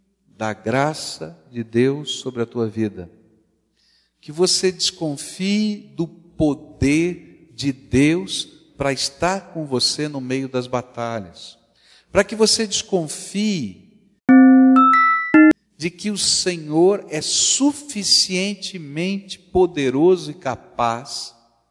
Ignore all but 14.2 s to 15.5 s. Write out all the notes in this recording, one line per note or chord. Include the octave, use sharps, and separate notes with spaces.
C4
E6
B6
D#4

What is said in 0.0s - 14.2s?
da graça de Deus sobre a tua vida. Que você desconfie do poder de Deus para estar com você no meio das batalhas. Para que você desconfie